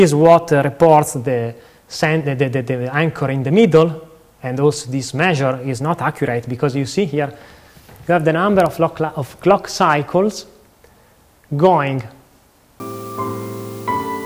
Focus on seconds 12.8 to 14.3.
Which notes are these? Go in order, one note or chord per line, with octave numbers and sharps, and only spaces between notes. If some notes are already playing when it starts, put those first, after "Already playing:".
Already playing: A2 G3 C4 D6
A2 G3 C4 C6
F#2 D3 A3 D4 G4 B5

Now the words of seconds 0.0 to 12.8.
is what uh, reports the, the, the, the, anchor in the middle, and also this measure is not accurate because you see here you have the number of, of clock cycles going